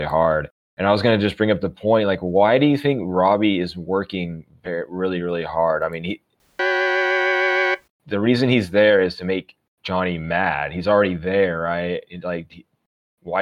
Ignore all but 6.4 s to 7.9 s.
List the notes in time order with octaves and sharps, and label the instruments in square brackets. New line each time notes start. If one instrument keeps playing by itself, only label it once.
[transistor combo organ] F#4 C#5 G5 B5